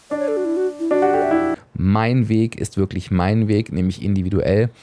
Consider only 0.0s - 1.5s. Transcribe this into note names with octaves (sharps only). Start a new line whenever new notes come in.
D4 D5
C#5
A4
F#4
E4
F#4
E4
D4 F#4
F#4 G4
G4 A4
E5
E4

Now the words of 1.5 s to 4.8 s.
mein Weg ist wirklich mein Weg, nämlich individuell.